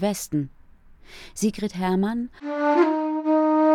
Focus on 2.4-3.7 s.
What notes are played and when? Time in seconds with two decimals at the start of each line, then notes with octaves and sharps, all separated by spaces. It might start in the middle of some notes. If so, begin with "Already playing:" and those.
2.42 D4
2.77 F4
2.83 D#4
3.23 D#4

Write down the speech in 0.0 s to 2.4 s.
Westen. Sigrid Herrmann